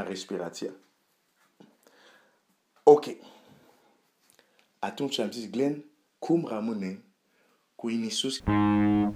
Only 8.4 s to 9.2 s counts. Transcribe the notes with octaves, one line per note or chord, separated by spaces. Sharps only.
G#2